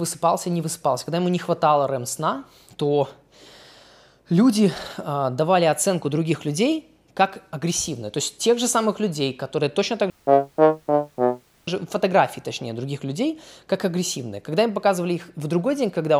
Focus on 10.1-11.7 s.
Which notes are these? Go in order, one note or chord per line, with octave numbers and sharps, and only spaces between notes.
C#3
D#3
D3
B2